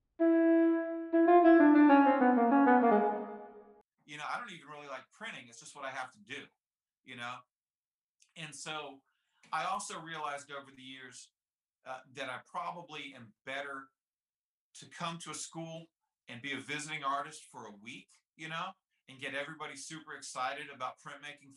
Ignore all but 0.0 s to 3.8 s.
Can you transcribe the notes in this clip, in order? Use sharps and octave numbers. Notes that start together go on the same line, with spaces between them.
E4
E4
F4
E4
D4
D4
C#4
C4
B3
A#3
C#4
B3
A#3
G#3